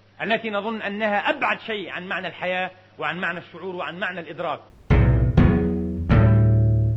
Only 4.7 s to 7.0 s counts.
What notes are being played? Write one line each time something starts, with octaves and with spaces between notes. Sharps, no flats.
B1 E2 A2 C3
E2 F#3 B3
D2 A2 G3